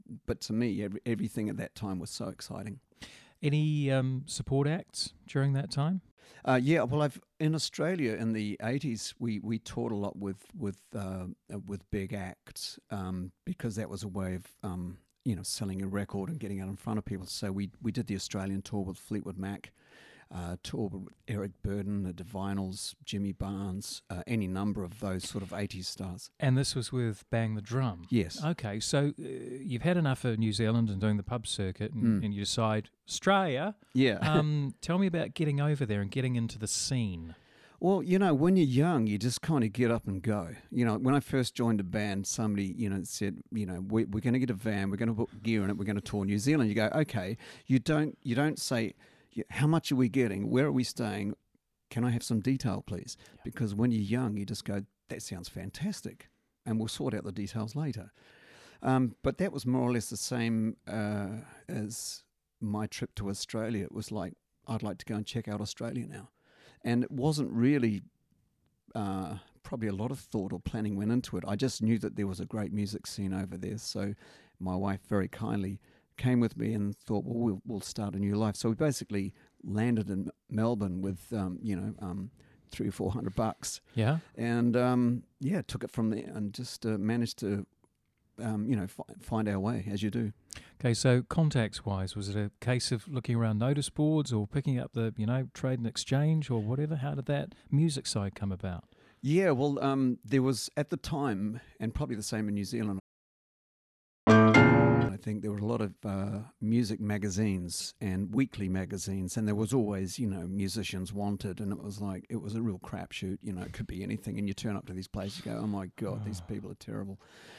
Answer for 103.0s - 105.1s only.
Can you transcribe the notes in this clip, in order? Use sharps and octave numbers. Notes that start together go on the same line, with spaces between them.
A2 A3 D6 G6
E2 A#2 C#3 A5 F6 C7